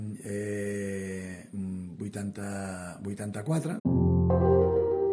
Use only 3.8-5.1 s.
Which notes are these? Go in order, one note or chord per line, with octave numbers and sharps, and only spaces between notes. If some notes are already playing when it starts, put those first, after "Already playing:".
F2 C3 F3
C5
G4
A#4
A#4
A#4
G4